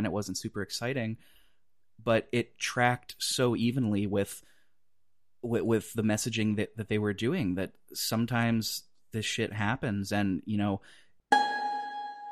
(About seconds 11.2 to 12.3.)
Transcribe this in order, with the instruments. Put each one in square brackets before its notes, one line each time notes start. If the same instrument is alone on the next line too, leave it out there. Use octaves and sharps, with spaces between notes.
[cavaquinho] G#5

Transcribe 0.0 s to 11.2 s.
It wasn't super exciting, but it tracked so evenly with with, with the messaging that that they were doing. That sometimes this shit happens, and you know,